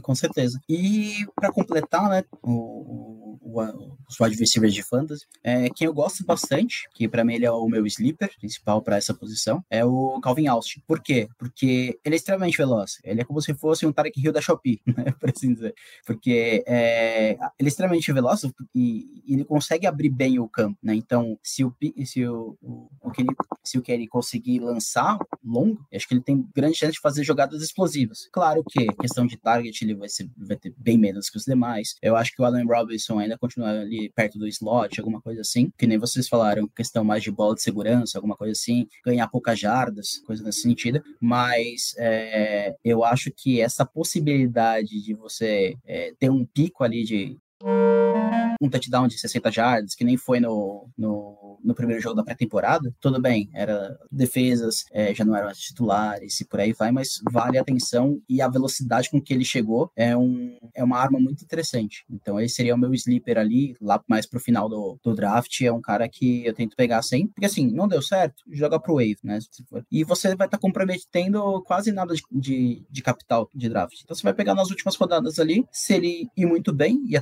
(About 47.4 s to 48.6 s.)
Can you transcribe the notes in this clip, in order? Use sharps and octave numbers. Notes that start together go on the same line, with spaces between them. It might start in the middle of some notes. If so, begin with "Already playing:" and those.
G3 A#4
A3
A#3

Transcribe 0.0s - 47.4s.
Com certeza. E para completar, né, o, o, os wide receivers de fantasy, é, quem eu gosto bastante, que para mim ele é o meu sleeper principal para essa posição, é o Calvin Austin. Por quê? Porque ele é extremamente veloz. Ele é como se fosse um Tarek Hill da Shopee, né, por assim dizer. Porque é, ele extremamente veloz e, e, ele consegue abrir bem o campo, né? Então, se o, se o, o, o Kenny, se o Kenny conseguir lançar longo, acho que ele tem grande chance de fazer jogadas explosivas. Claro que questão de target ele vai, ser, vai ter bem menos que os demais. Eu acho que o Allen Robinson ainda continua ali perto do slot, alguma coisa assim, que nem vocês falaram, questão mais de bola de segurança, alguma coisa assim, ganhar poucas jardas, coisa nesse sentido. Mas é, eu acho que essa possibilidade de você é, ter um pico ali de